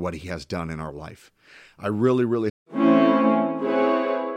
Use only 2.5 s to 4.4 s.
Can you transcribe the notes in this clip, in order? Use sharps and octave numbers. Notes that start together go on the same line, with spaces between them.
E3 A3 C4 C#4 E4
C4 E4 G#4 B4 C#5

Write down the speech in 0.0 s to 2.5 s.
what he has done in our life. I really really